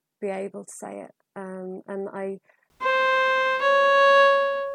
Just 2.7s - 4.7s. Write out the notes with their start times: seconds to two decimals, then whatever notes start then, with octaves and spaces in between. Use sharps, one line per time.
2.82 C5
3.62 C#5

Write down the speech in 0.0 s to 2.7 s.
be able to say it. Um, and I,